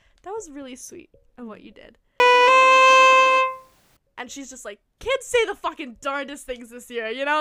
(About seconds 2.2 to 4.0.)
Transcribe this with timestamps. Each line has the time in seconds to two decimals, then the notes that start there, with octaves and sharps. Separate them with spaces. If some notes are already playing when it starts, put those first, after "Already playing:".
Already playing: B4
2.47 C5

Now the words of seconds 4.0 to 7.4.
And she's just like, kids say the fucking darndest things this year, you know?